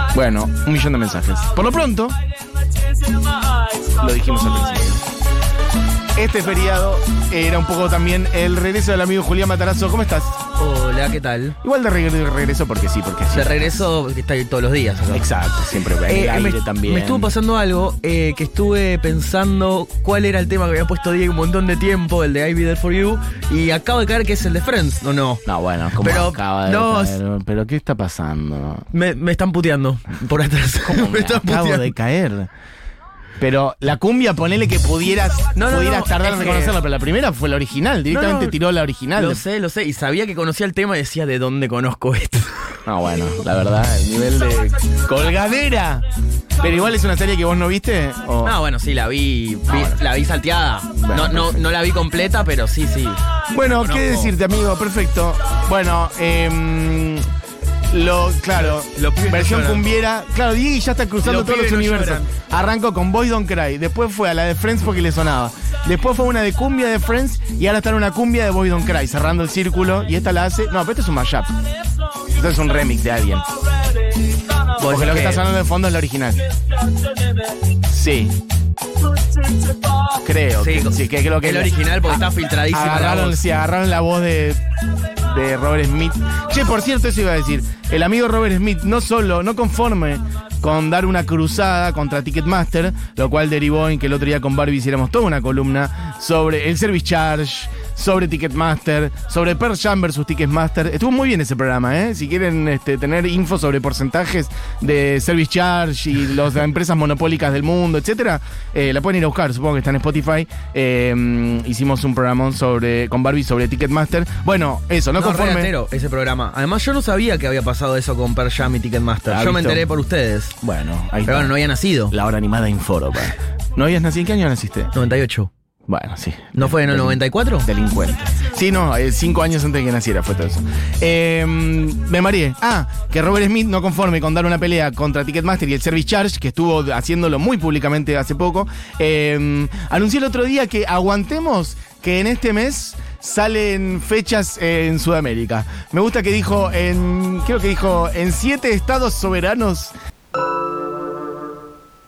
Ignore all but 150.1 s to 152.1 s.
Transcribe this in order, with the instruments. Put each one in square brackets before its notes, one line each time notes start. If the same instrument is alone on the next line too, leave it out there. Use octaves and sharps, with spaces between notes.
[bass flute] D3 [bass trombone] F3 [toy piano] C5 B5 [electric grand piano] E6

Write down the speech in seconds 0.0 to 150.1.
Bueno, un millón de mensajes. Por lo pronto, lo dijimos al principio. Este feriado era un poco también el regreso del amigo Julián Matarazo. ¿Cómo estás? Hola, ¿qué tal? Igual de reg- de regreso porque sí, porque sí. De regreso, que está ahí todos los días. acá. Exacto, siempre Eh, el aire me, también. me estuvo pasando algo eh, que estuve pensando cuál era el tema que había puesto Diego un montón de tiempo, el de I'll Be There For You, y acabo de caer que es el de Friends, ¿o no? No, bueno, como Pero, acaba de no, caer? ¿Pero qué está pasando? Me, me están puteando por atrás. ¿Cómo me están acabo puteando. de caer? Pero la cumbia, ponele que pudieras, No, no, pudieras no, tardar en reconocerla, pero la primera fue la original, directamente tiró la original. Lo sé, lo sé, y sabía que conocía el tema y decía de dónde conozco esto. No, bueno, la verdad, el nivel de colgadera. Pero igual es una serie que vos no viste. ¿o? No, bueno, sí, la vi, vi- bueno. la vi salteada. Bueno, no, no, no la vi completa, pero sí, sí. Bueno. ¿qué decirte, amigo? Perfecto. Bueno, em, lo, claro, Los pibes versión no lloran. cumbiera. Claro, Diego ya está cruzando Los todos los pibes no universos. lloran. Arrancó con Boys Don't Cry, después fue a la de Friends porque le sonaba. Después fue una de cumbia de Friends y ahora está en una cumbia de Boys Don't Cry, cerrando el círculo. Y esta la hace. No, pero esto es un mashup. Esto es un remix de alguien. Porque lo que está sonando de fondo es la original. Sí. Creo Sí, que, sí, que creo que el original porque está filtradísima la Agarraron, voz. sí, agarraron la voz de, Robert Smith. Che, por cierto, eso iba a decir. El amigo Robert Smith no solo, no conforme con dar una cruzada contra Ticketmaster, lo cual derivó en que el otro día con Barbie hiciéramos toda una columna sobre el service charge, sobre Ticketmaster, sobre Pearl Jam versus Ticketmaster. Estuvo muy bien ese programa, ¿eh? Si quieren este, tener info sobre porcentajes de service charge y las empresas monopólicas del mundo, etcétera, eh, la pueden ir a buscar. Supongo que está en Spotify. Eh, hicimos un programa sobre, con Barbie sobre Ticketmaster. Bueno, eso, no, No, conforme. re entero ese programa. Además, yo no sabía que había pasado eso con Jam y Ticketmaster. Ah, yo me enteré por ustedes. Bueno, ahí Pero está. bueno, no había nacido. La hora animada Inforo, pa. ¿No habías nacido? ¿En qué año naciste? 98. Bueno, sí. ¿No fue en el Delin- 94? Delincuente. Sí, no, eh, cinco años antes de que naciera fue todo eso. Eh, me mareé. Ah, que Robert Smith, no conforme con dar una pelea contra Ticketmaster y el Service Charge, que estuvo haciéndolo muy públicamente hace poco, eh, anunció el otro día que aguantemos que en este mes salen fechas en Sudamérica. Me gusta que dijo en, creo que dijo, en siete estados soberanos